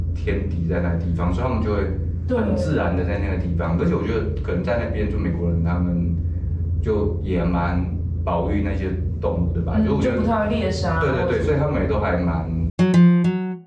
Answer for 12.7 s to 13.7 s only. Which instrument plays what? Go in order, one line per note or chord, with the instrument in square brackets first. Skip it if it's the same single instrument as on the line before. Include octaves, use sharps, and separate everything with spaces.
[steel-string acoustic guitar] F#3
F3
F#3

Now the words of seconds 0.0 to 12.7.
天敌在那个地方，所以他们就会对很自然的在那个地方。而且我觉得可能在那边就美国人他们就也蛮保育那些动物的吧，嗯就我觉得就不太猎杀对对对，所以他们也都还蛮